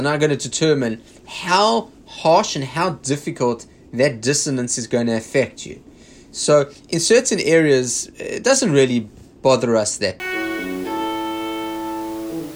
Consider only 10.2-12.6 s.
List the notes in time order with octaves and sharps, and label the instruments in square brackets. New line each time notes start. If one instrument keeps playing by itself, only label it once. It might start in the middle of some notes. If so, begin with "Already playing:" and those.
Already playing: [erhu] F#4
[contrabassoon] A2
F#2
[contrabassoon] A2 [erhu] A4
[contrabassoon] E3
D3